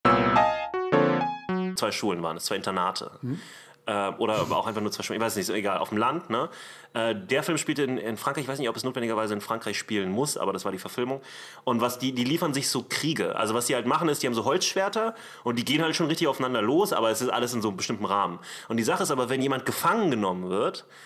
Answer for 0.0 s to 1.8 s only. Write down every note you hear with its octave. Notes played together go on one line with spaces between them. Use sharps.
C2 A#2 B3 C#5 E6
D#5 F5 G#5 A5
F#4
D3 F3 A#3 C4 A4 C#5
G#5
F#3